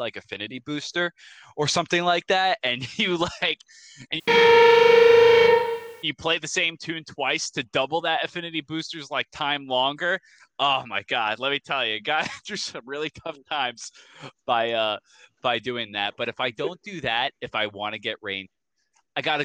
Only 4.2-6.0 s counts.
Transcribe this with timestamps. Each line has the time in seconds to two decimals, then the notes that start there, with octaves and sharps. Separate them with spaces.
4.28 A4 A#4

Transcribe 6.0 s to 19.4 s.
you play the same tune twice to double that affinity booster's like time longer. Oh my god, let me tell you, guys through some really tough times by uh by doing that. But if I don't do that, if I want to get rain, I gotta